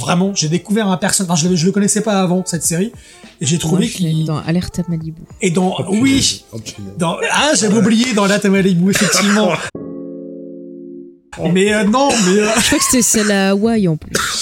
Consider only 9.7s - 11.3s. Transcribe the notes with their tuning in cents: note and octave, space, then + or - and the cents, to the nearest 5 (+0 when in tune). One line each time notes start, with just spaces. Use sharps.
F3 +0 A3 -20 C#4 -5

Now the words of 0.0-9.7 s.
Vraiment, j'ai découvert un personnage. Enfin, je, le- je le connaissais pas avant cette série, et j'ai trouvé je l'ai qu'il dans Alerte à Malibu. et dans Oh, oui. Oh. Dans, ah, j'avais oublié dans la Malibu, effectivement.